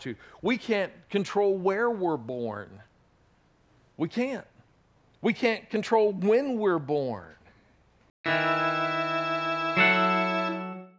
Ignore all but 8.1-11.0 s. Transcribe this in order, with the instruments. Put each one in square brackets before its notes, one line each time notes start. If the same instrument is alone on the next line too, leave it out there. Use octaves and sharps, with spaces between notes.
[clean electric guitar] D#3 E3 [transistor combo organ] E4
[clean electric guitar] F#3 A4 F#5